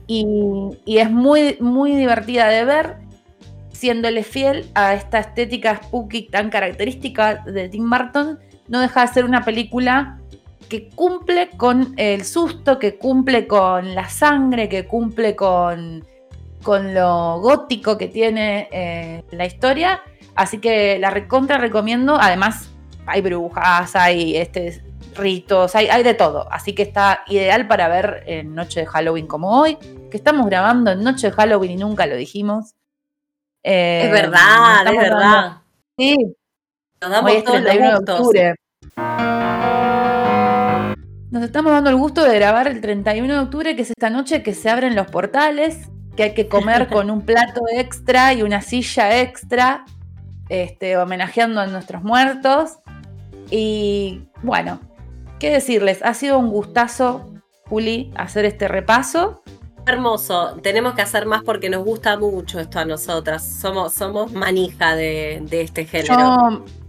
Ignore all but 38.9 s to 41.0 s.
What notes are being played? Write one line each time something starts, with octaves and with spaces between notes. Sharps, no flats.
A#2 D#4
A#3
B1
A#3 B3
A#3
A#3
G#2
G#2
G#1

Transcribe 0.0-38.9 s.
Y, y, es muy, muy divertida de ver, siéndole fiel a esta estética spooky tan característica de Tim Burton, no deja de ser una película que cumple con el susto, que cumple con la sangre, que cumple con, con lo gótico que tiene eh, la historia. Así que la recontra recomiendo. Además, hay brujas, hay este, ritos, hay, hay de todo. Así que está ideal para ver en Noche de Halloween como hoy, que estamos grabando en Noche de Halloween y nunca lo dijimos. es verdad, es verdad. sí. Nos damos todos los octubre.